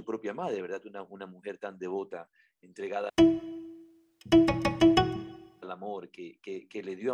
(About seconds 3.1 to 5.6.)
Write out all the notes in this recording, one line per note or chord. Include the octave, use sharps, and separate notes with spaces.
E4
E4
C#4
C#4
E4
F#4